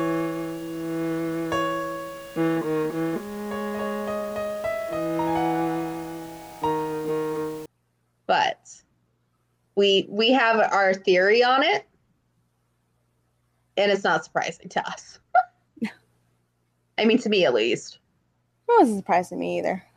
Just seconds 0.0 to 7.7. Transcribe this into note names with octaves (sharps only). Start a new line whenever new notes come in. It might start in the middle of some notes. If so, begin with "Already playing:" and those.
Already playing: E3 C#5
E3
C#5
E3
D#3
E3
G#3
C#5
D#5
C#5
D#5
D#5
E5
E3 D#5
A#5
G#5
F#5
D#3 A#5
D#3